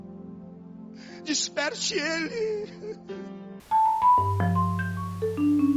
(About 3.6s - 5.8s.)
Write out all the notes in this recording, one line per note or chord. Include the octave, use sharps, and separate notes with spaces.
A5
A#5
B5
G2
F3
C6
G6
C#6
A4
D4
C#4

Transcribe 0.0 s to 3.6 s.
desperte ele.